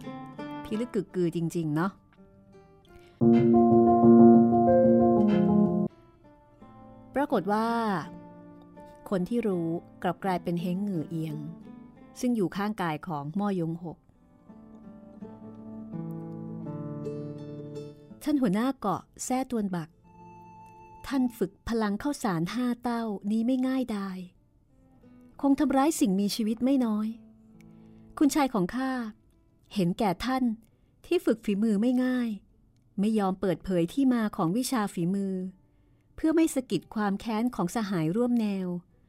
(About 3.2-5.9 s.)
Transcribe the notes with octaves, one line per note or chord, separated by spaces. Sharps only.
A#2
A#2
F4
A#2
F4
A#2
A#2
A#2
F4
C5
A#2
F4
G#3
F3
G#3
G#3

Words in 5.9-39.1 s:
ปรากฏว่าคนที่รู้กลับกลายเป็นเฮงเหงือเอียงซึ่งอยู่ข้างกายของม่อยงหกท่านหัวหน้าเกาะแท้ตวนบักท่านฝึกพลังเข้าสารห้าเต้านี้ไม่ง่ายได้คงทำร้ายสิ่งมีชีวิตไม่น้อยคุณชายของข้าเห็นแก่ท่านที่ฝึกฝีมือไม่ง่ายไม่ยอมเปิดเผยที่มาของวิชาฝีมือเพื่อไม่สะกิดความแค้นของสหายร่วมแนว